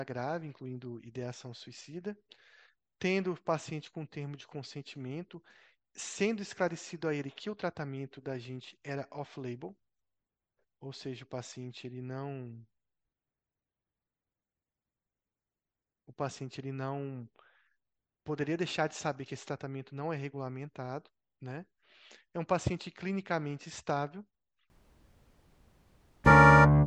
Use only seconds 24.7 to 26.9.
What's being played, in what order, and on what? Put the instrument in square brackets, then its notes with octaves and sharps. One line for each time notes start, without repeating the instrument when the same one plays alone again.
[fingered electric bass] D2 D3 [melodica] C#4 A#4 D5